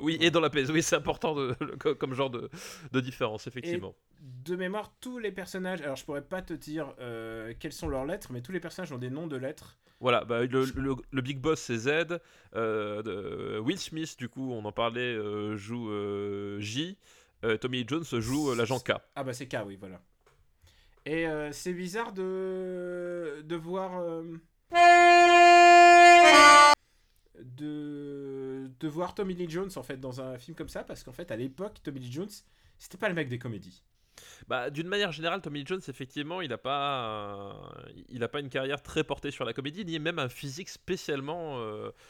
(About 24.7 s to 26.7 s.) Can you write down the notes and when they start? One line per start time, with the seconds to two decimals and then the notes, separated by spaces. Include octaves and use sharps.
24.75 F4
25.27 F4
26.23 D#4
26.32 D4